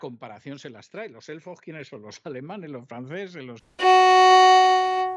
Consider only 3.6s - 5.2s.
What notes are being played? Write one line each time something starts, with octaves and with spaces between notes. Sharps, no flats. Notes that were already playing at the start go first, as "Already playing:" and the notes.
F#4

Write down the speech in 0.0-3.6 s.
comparación se las trae. Los elfos, ¿quiénes son? Los alemanes, los franceses, los